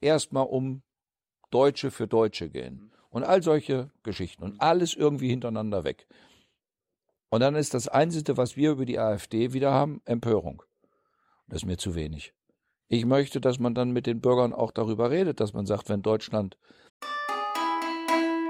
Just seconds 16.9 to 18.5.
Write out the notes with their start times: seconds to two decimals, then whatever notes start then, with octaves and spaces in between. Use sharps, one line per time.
17.02 D5
17.29 G#4
17.55 E4
17.82 E4
18.08 E4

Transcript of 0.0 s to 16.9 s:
erstmal um Deutsche für Deutsche gehen. Und all solche Geschichten. Und alles irgendwie hintereinander weg. Und dann ist das Einzige, was wir über die AfD wieder haben, Empörung. Das ist mir zu wenig. Ich möchte, dass man dann mit den Bürgern auch darüber redet, dass man sagt, wenn Deutschland